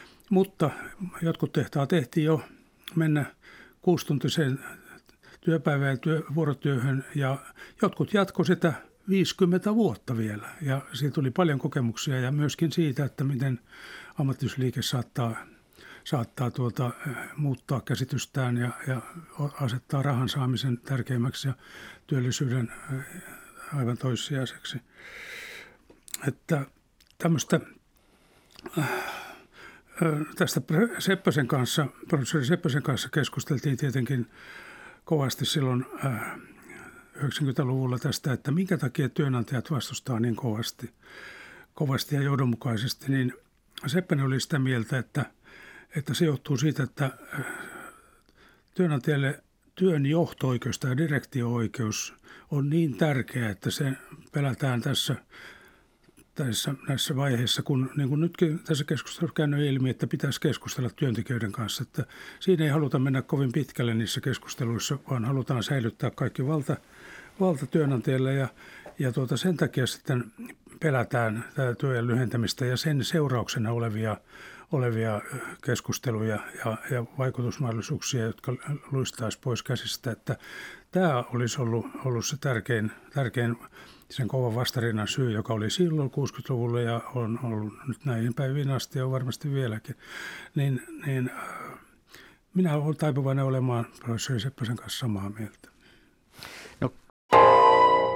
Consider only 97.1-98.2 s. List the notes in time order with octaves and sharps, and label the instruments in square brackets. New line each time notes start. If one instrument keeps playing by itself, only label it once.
[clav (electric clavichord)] A#1 F2 [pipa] F3 [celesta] G#5 C6 [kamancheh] B5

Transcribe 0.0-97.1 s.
Mutta jotkut tehtaa tehtiin jo mennä kuustuntiseen työpäivään ja työ, vuorotyöhön ja jotkut jatko sitä 50 vuotta vielä. Ja siitä tuli paljon kokemuksia ja myöskin siitä, että miten ammattiyhdysliike saattaa saattaa tuota, eh, muuttaa käsitystään ja, ja asettaa rahan saamisen tärkeimmäksi ja työllisyyden eh, aivan toissijaiseksi. Että tämmöistä eh, tästä Seppäsen kanssa, professori Seppäsen kanssa keskusteltiin tietenkin kovasti silloin 90-luvulla tästä, että minkä takia työnantajat vastustaa niin kovasti, kovasti ja johdonmukaisesti, niin Seppänen oli sitä mieltä, että– että se johtuu siitä, että äh, työnantajalle työn johto-oikeus tai direktio-oikeus on niin tärkeä, että se pelätään tässä, tässä näissä vaiheissa, kun niin kuin nytkin tässä keskustelussa käynyt ilmi, että pitäisi keskustella työntekijöiden kanssa. Että siinä ei haluta mennä kovin pitkälle niissä keskusteluissa, vaan halutaan säilyttää kaikki valta, valta työnantajalle ja, ja tuota, sen takia sitten pelätään työn lyhentämistä ja sen seurauksena olevia olevia keskusteluja ja, ja vaikutusmahdollisuuksia, jotka luistaisi pois käsistä. Että tämä olisi ollut, ollut se tärkein, tärkein sen kovan vastarinnan syy, joka oli silloin 60-luvulla ja on ollut nyt näihin päiviin asti ja varmasti vieläkin. Niin, niin minä olen taipuvainen olemaan professori Seppäsen kanssa samaa mieltä. No,